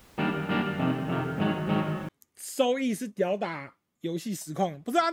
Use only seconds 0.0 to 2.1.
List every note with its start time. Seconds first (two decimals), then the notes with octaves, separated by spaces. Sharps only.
0.18 F#2 D#3 G3 A#3 D4
0.49 F#2 D#3 G3 A#3 D4
0.79 F2 C3 D#3
1.08 F2 C3 D#3
1.38 G#2 D#3 F#3
1.67 G#2 D#3 F#3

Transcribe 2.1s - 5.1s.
收益是屌打游戏实况，不是啊？